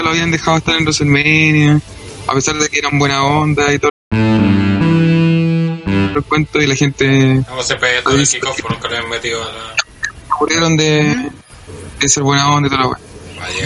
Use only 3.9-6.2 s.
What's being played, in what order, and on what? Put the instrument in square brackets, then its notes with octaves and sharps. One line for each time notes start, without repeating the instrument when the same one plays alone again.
[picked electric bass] A2
G2
E3
G2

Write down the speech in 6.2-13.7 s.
el cuento, y la gente Vamos a pegar todo el kickoff, nunca le han metido a la. murieron de, de ser buena onda y toda la wea. Vaya.